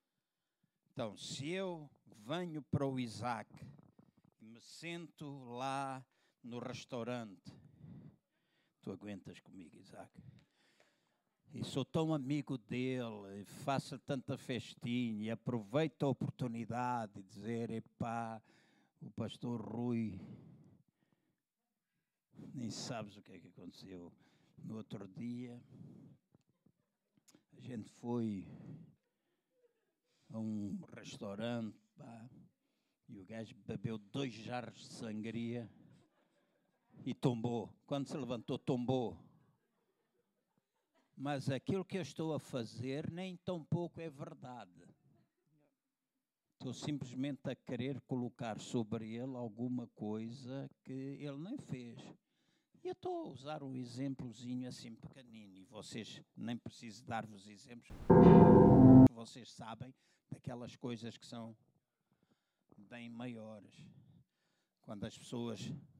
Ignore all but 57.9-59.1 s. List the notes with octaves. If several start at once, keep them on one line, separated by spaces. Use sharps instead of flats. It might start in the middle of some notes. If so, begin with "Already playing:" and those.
C#2
C#2
C#2
C#2
C3
C3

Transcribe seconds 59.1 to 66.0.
vocês sabem daquelas coisas que são bem maiores. Quando as pessoas